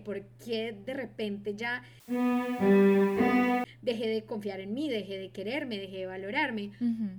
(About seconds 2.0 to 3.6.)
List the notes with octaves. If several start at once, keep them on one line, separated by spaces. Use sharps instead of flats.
B3
G3
B3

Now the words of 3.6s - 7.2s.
dejé de confiar en mí, dejé de quererme, dejé de valorarme?